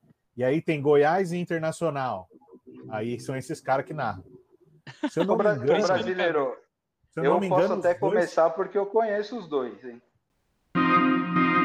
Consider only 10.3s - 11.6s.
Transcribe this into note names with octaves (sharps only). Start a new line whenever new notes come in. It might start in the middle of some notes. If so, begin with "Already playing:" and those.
F3 C4 D#4
F3 C4 D#4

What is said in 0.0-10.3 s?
e aí tem Goiás e Internacional. Aí são esses caras que narram. Se eu não me engano, brasileiro, eu, eu posso engano, até dois... começar porque eu conheço os dois, hein?